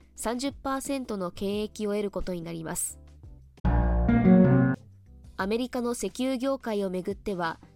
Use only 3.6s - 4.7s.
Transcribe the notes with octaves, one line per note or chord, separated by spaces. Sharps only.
A#1
A#3
F#3
C3